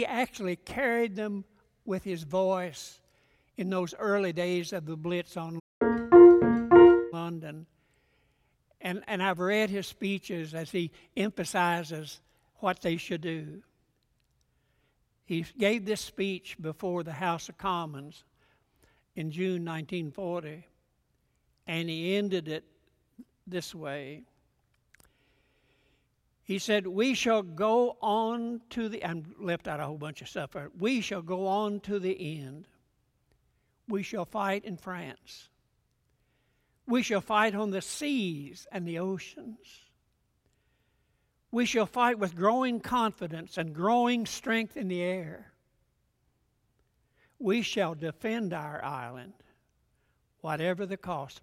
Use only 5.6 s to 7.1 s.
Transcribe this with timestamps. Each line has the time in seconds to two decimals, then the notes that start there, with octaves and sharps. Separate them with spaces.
5.81 A#3
6.12 F4 A#4
6.42 A#3
6.71 F4 A#4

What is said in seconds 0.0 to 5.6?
actually carried them with his voice in those early days of the Blitz on